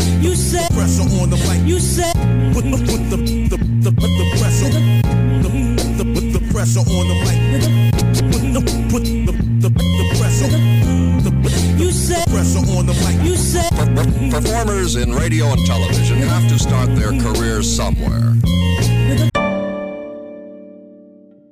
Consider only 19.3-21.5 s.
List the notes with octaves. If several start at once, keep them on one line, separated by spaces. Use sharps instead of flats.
A2 G3 A#3 D4 F#4 D5 B5